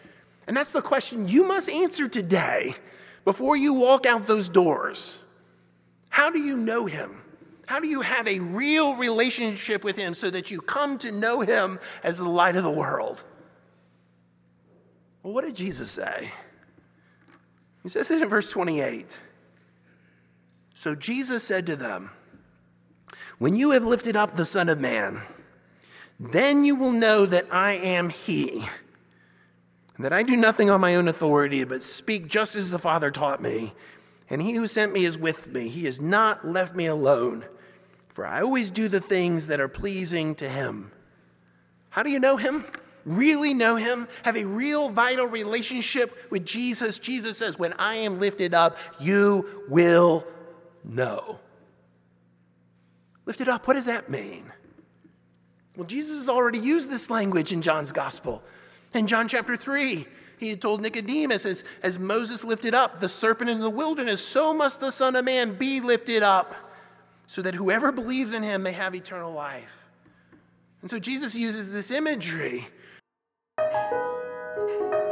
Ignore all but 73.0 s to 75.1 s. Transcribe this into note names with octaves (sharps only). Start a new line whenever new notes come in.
D#5
G#5
B4
G#4
F#4
D#5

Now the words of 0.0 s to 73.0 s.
And that's the question you must answer today before you walk out those doors. How do you know him? How do you have a real relationship with him so that you come to know him as the light of the world? Well, what did Jesus say? He says it in verse 28. So Jesus said to them, When you have lifted up the Son of Man, then you will know that I am He, and that I do nothing on my own authority, but speak just as the Father taught me. And He who sent me is with me. He has not left me alone, for I always do the things that are pleasing to Him. How do you know Him? really know Him, have a real vital relationship with Jesus, Jesus says, When I am lifted up, you will know. Lifted up, what does that mean? Well, Jesus has already used this language in John's gospel. In John chapter 3, he had told Nicodemus, as, as Moses lifted up the serpent in the wilderness, so must the Son of Man be lifted up, so that whoever believes in him may have eternal life. And so Jesus uses this imagery